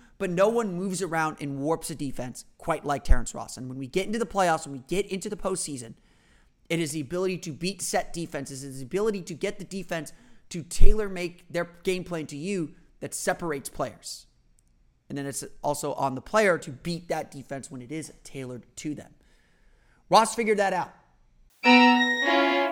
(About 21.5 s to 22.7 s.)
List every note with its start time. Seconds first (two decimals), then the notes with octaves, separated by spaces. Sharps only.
21.64 B3 A#5 E6 D7
21.94 A#6
22.25 C#4 E4 F4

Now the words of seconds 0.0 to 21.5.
but no one moves around and warps a defense quite like Terrence Ross. And when we get into the playoffs, when we get into the postseason, it is the ability to beat set defenses, it is the ability to get the defense to tailor make their game plan to you that separates players. And then it's also on the player to beat that defense when it is tailored to them. Ross figured that out.